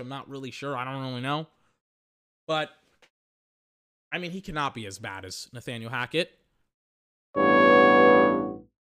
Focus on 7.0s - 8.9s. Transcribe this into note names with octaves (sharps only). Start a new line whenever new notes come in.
A1 G2 B3 C#5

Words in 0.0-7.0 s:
I'm not really sure. I don't really know. But, I mean, he cannot be as bad as Nathaniel Hackett.